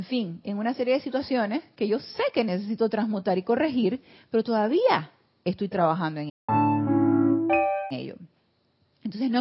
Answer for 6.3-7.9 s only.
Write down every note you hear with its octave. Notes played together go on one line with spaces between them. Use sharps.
A2 D3 A5
C#4 E4
D5 G5 D#7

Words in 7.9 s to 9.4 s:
ello. Entonces no